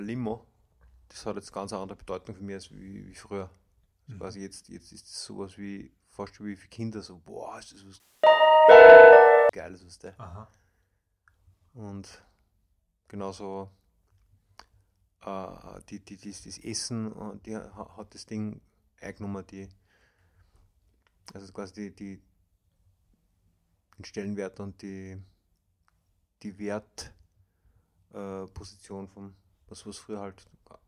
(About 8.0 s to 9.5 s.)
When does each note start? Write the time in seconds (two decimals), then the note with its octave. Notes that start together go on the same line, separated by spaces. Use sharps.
8.24 D#5 A#5
8.68 A#4 B4 E5 F#5 A5
9.13 D5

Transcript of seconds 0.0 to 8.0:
Limo, das hat jetzt ganz eine andere Bedeutung für mich als wie, wie früher. Mhm. Quasi jetzt, jetzt ist es sowas wie, fast wie für Kinder, so, boah, ist das was